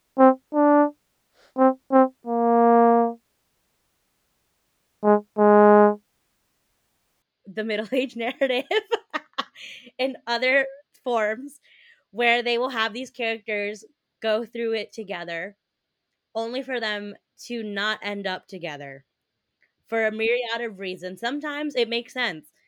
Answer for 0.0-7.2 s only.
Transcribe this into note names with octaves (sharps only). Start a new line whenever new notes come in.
C4
D4
C4
C4
A#3
G#3
G#3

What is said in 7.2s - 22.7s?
the middle age narrative in other forms where they will have these characters go through it together only for them to not end up together for a myriad of reasons. Sometimes it makes sense.